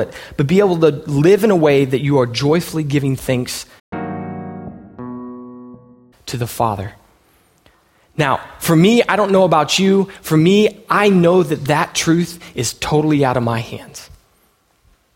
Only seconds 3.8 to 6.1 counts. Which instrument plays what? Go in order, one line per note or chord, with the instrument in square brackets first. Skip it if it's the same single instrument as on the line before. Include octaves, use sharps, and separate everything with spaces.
[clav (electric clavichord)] G2 D#3 F#3 A#3 D#4 F#4
B2